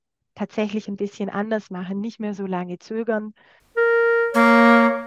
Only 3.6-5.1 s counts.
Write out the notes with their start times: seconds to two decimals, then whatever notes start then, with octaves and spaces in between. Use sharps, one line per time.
3.77 A#4
4.34 A#3 C#5